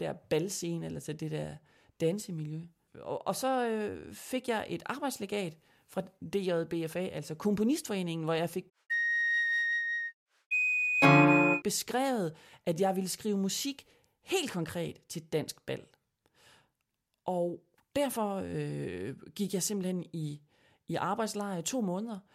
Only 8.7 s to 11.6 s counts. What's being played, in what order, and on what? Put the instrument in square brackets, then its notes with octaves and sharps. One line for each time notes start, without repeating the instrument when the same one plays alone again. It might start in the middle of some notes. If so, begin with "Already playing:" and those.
[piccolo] A#6
D#7
[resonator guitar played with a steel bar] D3 F3 C#4
[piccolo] D#7